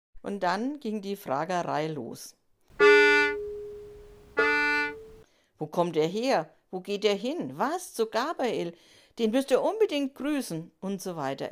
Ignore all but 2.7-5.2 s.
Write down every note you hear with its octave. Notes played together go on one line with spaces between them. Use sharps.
D4 G#4
D4 A4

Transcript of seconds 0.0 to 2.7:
Und dann ging die Fragerei los.